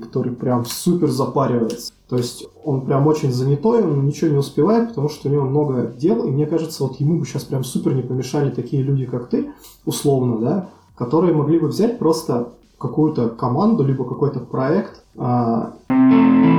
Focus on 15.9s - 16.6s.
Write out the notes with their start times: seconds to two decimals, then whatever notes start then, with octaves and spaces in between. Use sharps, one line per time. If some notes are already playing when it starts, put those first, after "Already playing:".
Already playing: C3
16.11 A3
16.43 E3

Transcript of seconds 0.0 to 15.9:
который прям супер запаривается. То есть он прям очень занятой, он ничего не успевает, потому что у него много дел, и мне кажется, вот ему бы сейчас прям супер не помешали такие люди, как ты, условно, да, которые могли бы взять просто какую-то команду, либо какой-то проект а,